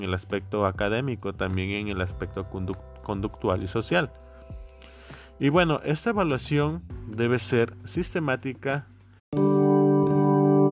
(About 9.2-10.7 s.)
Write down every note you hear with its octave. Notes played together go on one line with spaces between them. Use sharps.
D3 G3
D3 G3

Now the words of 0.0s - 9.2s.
el aspecto académico, también en el aspecto conductual y social. Y bueno, esta evaluación debe ser sistemática